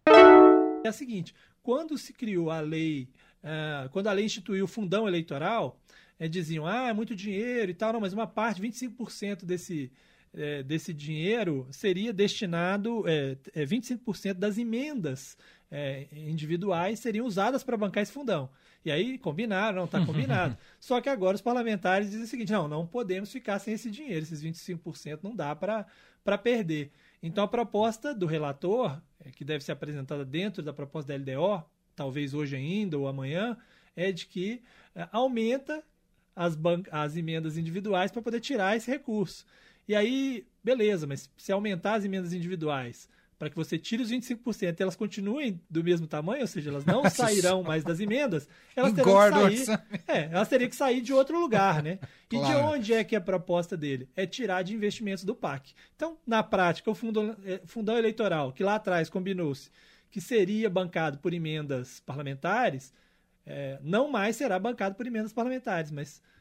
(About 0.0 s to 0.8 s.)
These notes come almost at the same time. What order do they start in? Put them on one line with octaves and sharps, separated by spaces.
D#4 A4 E5 F#4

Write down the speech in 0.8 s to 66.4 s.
é a seguinte: quando se criou a lei, uh, quando a lei instituiu o fundão eleitoral, é, diziam, ah, é muito dinheiro e tal, não, mas uma parte, 25% desse, é, desse dinheiro seria destinado, é, é, 25% das emendas é, individuais seriam usadas para bancar esse fundão. E aí combinaram, não está combinado. Só que agora os parlamentares dizem o seguinte: não, não podemos ficar sem esse dinheiro, esses 25% não dá para perder. Então a proposta do relator, é, que deve ser apresentada dentro da proposta da LDO, talvez hoje ainda ou amanhã, é de que é, aumenta as, as emendas individuais para poder tirar esse recurso. E aí, beleza, mas se aumentar as emendas individuais para que você tire os 25% e elas continuem do mesmo tamanho, ou seja, elas não sairão mais das emendas, elas terão que sair, é, elas teriam que sair de outro lugar, né? E claro. de onde é que a proposta dele? É tirar de investimentos do PAC. Então, na prática, o fundo, é, fundão eleitoral, que lá atrás combinou-se que seria bancado por emendas parlamentares, é, não mais será bancado por emendas parlamentares, mas